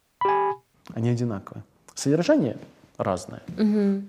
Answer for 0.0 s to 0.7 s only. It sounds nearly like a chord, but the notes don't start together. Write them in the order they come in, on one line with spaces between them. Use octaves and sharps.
B5 G4 G#5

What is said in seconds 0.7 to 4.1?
Они одинаковые. Содержание разное, угу.